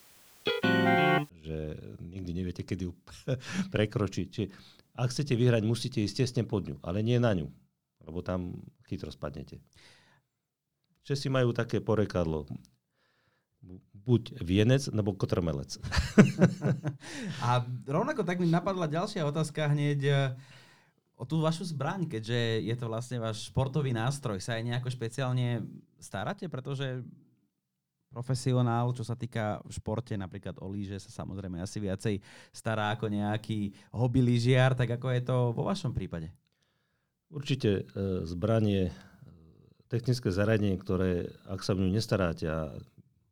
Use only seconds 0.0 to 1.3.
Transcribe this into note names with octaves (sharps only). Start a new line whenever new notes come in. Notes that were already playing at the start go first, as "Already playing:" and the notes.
G#4 A#4 B4
A2 F3 G3 C4 F#4 F#6
F5 G5
D3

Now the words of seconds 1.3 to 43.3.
že nikdy neviete, kedy ju prekročiť. Čiže ak chcete vyhrať, musíte ísť tesne pod ňu, ale nie na ňu, lebo tam chytro spadnete. Česi majú také porekadlo. Buď vienec, nebo kotrmelec. A rovnako tak mi napadla ďalšia otázka hneď o tú vašu zbraň, keďže je to vlastne váš športový nástroj. Sa aj nejako špeciálne staráte? Pretože profesionál, čo sa týka v športe, napríklad o líže sa samozrejme asi viacej stará ako nejaký hobby lyžiar, tak ako je to vo vašom prípade? Určite e, zbranie, technické zariadenie, ktoré ak sa v ňu nestaráte a